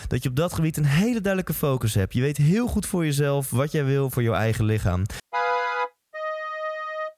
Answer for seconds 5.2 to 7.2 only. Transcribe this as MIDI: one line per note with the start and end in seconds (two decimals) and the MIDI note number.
5.34 5.83 71
5.34 5.83 77
5.34 5.83 80
5.34 5.83 83
5.34 5.83 87
6.14 7.07 75